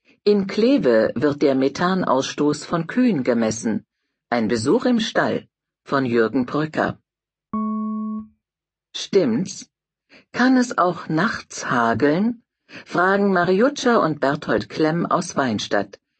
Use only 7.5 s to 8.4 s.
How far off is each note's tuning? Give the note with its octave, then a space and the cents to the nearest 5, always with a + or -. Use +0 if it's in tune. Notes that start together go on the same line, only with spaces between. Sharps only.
A3 -40 C#6 +0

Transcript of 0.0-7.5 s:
In Kleve wird der Methanausstoß von Kühen gemessen. Ein Besuch im Stall von Jürgen Brücker.